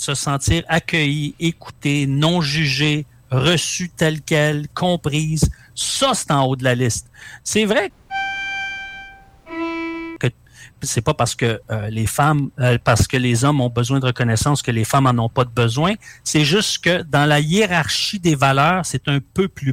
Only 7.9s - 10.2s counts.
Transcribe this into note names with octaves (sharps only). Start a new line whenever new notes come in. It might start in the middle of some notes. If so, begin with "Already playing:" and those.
G5
E4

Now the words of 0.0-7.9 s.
de se sentir accueilli, écouté, non jugé, reçu tel quel, comprise. Ça, c'est en haut de la liste. C'est vrai